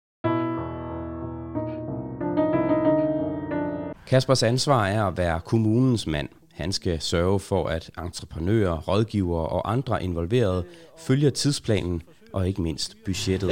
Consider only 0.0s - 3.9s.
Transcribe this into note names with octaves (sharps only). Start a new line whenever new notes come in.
B2 E4
E2
E2
B2
A#2 D#4
C2
F3 D4
D#4
C2 E4
D#4
D3 D#4
F#2
F3 D4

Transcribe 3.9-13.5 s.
Kaspers ansvar er at være kommunens mand. Han skal sørge for, at entreprenører, rådgivere og andre involverede følger tidsplanen og ikke mindst budgettet.